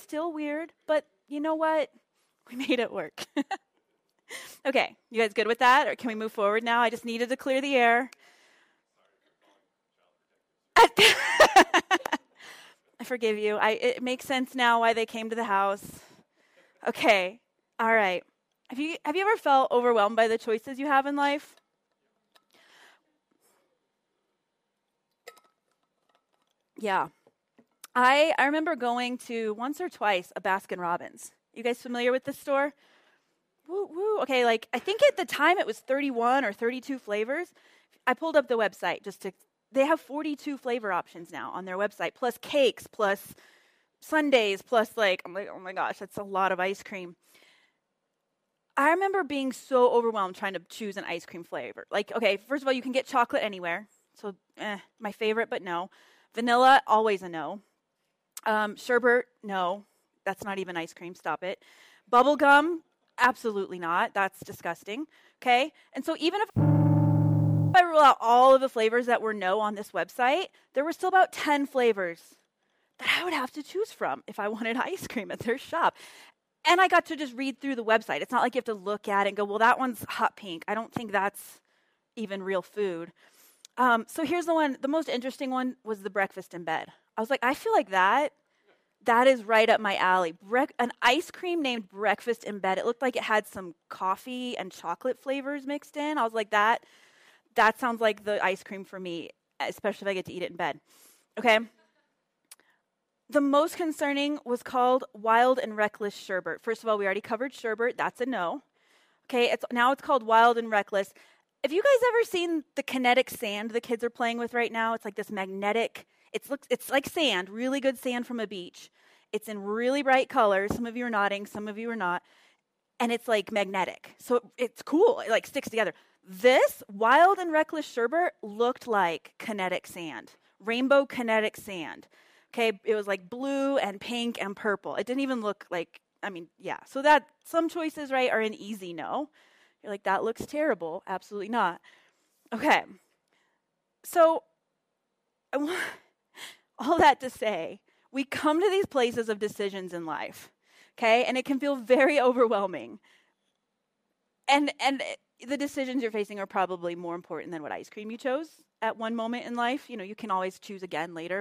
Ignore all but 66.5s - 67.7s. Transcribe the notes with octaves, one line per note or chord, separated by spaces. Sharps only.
A2 D#3 D4